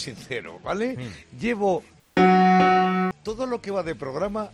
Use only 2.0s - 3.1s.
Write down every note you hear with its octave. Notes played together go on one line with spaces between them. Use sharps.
F#3 F#4
F#3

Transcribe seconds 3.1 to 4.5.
todo lo que va de programa